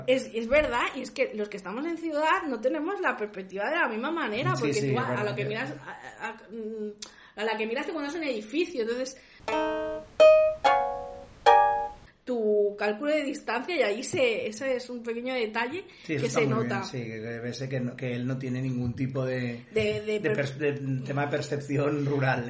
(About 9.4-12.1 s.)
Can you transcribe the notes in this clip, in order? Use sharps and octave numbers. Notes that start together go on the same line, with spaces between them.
A3 D#4
D#5
B3 C#5 F5 G#5
G4 A#4 D5 G#5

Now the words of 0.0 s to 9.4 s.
Es, es verdad, y es que los que estamos en ciudad no tenemos la perspectiva de la misma manera, porque sí, tú a, lo que miras, a, a- mm, a la que miraste cuando es un edificio, entonces